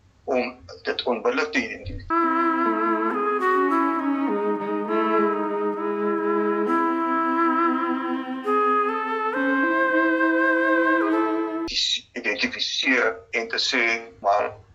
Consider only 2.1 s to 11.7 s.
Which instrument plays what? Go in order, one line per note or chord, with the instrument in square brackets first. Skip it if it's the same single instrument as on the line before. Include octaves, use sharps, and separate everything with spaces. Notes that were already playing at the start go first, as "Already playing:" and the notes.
Already playing: [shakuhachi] E4
[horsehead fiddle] C4
A3
[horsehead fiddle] C4 [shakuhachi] A4
[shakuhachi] G#4
F#4
[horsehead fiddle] C#4
[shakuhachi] E4
[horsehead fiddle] C#4 [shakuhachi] D#4
[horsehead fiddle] G#3
G#3
[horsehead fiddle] A3 [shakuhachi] E4
[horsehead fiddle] G#3
[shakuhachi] D#4
[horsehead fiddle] G#3
[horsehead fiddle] G#3 [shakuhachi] E4
[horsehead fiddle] G#3
[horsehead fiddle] C4 [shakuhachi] E4
[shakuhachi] G#4
A4
[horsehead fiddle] C#4 [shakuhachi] C5
[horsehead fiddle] E4
E4
E4
[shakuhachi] G#4
A4